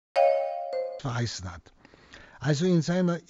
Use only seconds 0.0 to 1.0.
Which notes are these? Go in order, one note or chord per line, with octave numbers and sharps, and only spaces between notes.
C#5 D#5 F5 G5
C5